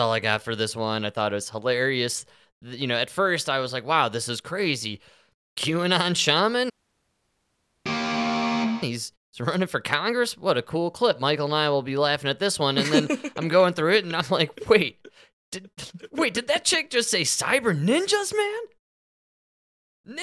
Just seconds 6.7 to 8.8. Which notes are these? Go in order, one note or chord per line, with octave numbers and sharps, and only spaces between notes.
A#3 G4